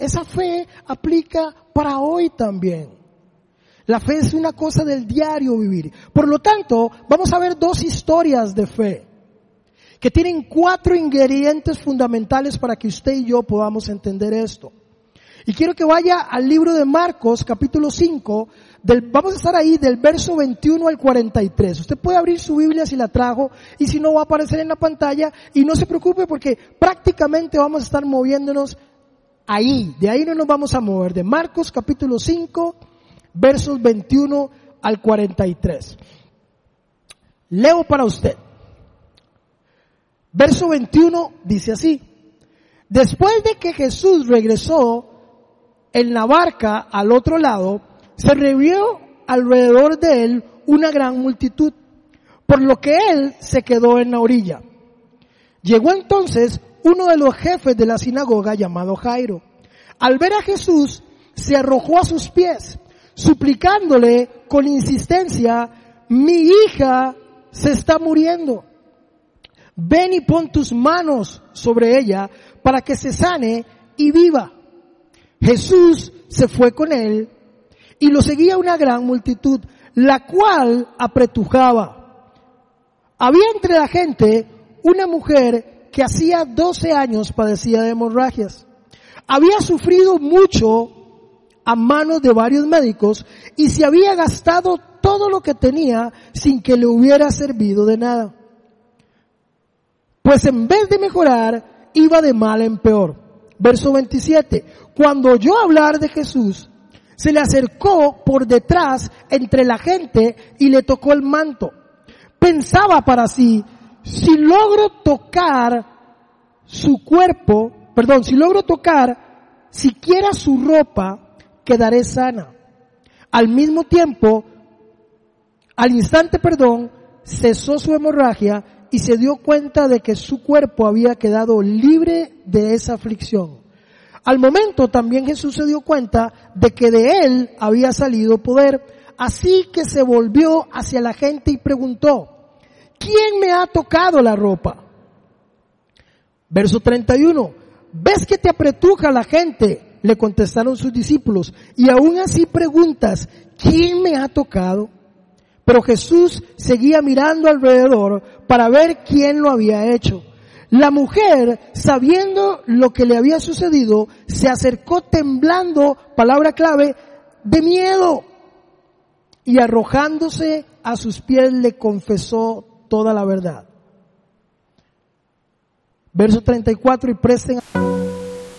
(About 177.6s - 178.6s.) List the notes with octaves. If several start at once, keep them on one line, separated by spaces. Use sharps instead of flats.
F#2 F#3 B4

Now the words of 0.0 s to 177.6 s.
esa fe aplica para hoy también. La fe es una cosa del diario vivir. Por lo tanto, vamos a ver dos historias de fe que tienen cuatro ingredientes fundamentales para que usted y yo podamos entender esto. Y quiero que vaya al libro de Marcos, capítulo 5, del, vamos a estar ahí del verso 21 al 43. Usted puede abrir su Biblia si la trajo y si no va a aparecer en la pantalla y no se preocupe porque prácticamente vamos a estar moviéndonos ahí. De ahí no nos vamos a mover. De Marcos capítulo 5, versos 21 al 43. Leo para usted. Verso 21 dice así. Después de que Jesús regresó en la barca al otro lado, se reunió alrededor de él una gran multitud, por lo que él se quedó en la orilla. Llegó entonces uno de los jefes de la sinagoga llamado Jairo. Al ver a Jesús, se arrojó a sus pies, suplicándole con insistencia, mi hija se está muriendo. Ven y pon tus manos sobre ella para que se sane y viva. Jesús se fue con él y lo seguía una gran multitud, la cual apretujaba. Había entre la gente una mujer que hacía 12 años padecía de hemorragias. Había sufrido mucho a manos de varios médicos y se había gastado todo lo que tenía sin que le hubiera servido de nada. Pues en vez de mejorar, iba de mal en peor. Verso 27. Cuando oyó hablar de Jesús, se le acercó por detrás entre la gente y le tocó el manto. Pensaba para sí, si logro tocar su cuerpo, perdón, si logro tocar siquiera su ropa, quedaré sana. Al mismo tiempo, al instante, perdón, cesó su hemorragia y se dio cuenta de que su cuerpo había quedado libre de esa aflicción. Al momento también Jesús se dio cuenta de que de él había salido poder, así que se volvió hacia la gente y preguntó, ¿quién me ha tocado la ropa? Verso 31, ¿ves que te apretuja la gente? Le contestaron sus discípulos, y aún así preguntas, ¿quién me ha tocado? Pero Jesús seguía mirando alrededor para ver quién lo había hecho. La mujer, sabiendo lo que le había sucedido, se acercó temblando, palabra clave, de miedo. Y arrojándose a sus pies le confesó toda la verdad. Verso 34 y presten